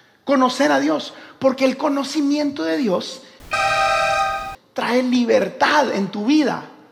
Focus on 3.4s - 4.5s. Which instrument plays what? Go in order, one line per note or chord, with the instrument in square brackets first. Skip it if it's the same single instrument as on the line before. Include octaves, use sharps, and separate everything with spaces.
[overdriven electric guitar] D#5 E5 [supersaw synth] G5 D#6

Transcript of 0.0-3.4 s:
conocer a Dios, porque el conocimiento de Dios